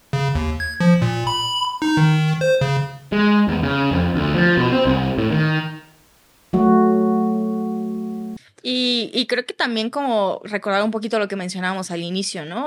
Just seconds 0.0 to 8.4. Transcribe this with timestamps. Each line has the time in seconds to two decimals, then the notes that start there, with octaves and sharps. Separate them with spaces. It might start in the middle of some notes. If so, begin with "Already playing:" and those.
0.13 C#3
0.35 D#2
0.60 G#6
0.80 F3
1.02 A#2
1.27 B5
1.82 D#4
1.97 D#3
2.41 C5
2.61 C#3
3.12 G#3
3.48 E2
3.63 C#3
3.91 F2
4.14 D2
4.34 F3
4.57 B2
4.72 C4
4.85 C2
5.18 A2
5.31 D#3
6.53 F#3 A3 F#4